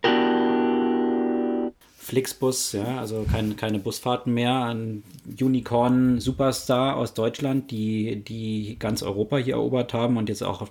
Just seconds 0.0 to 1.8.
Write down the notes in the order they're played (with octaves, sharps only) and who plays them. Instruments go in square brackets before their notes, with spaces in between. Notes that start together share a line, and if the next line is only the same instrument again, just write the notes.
[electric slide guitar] B3 D4 E4 F#4 G4 A#4